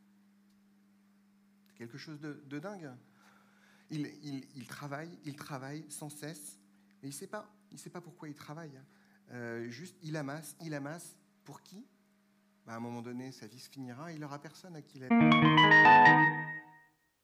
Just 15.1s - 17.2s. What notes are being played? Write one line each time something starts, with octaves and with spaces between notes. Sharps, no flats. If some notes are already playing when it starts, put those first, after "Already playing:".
Already playing: A#3
D#3
C#6
D#3 C6
B5
G#3
A#5
B3 A5
D#3 A#5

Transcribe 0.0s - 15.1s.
C'est quelque chose de, dingue. Il, travaille, il travaille sans cesse, mais il ne sait, pas, pourquoi il travaille. Euh, juste, il amasse, il amasse. Pour qui? Bah, À un moment donné, sa vie se finira, il n'aura personne à qui la